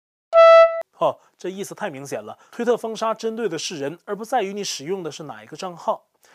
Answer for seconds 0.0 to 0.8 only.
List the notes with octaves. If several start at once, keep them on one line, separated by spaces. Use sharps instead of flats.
E5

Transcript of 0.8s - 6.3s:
哦，这意思太明显了，推特封杀针对的是人，而不在于你使用的是哪一个账号。